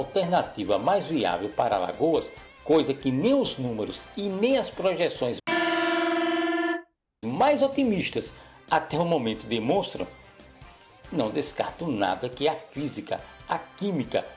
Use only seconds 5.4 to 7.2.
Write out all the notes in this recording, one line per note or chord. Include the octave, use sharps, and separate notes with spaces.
E4 F4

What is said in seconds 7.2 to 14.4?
mais otimistas até o momento demonstram, não descarto nada que a física, a química